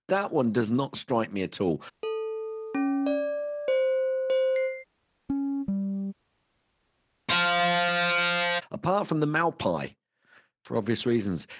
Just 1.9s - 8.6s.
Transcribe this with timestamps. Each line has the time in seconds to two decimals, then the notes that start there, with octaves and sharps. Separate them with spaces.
2.03 A4
2.75 C#4
3.06 D5
3.68 C5
4.30 C5
4.56 C7
5.30 C#4
5.68 G3
7.29 C5 F5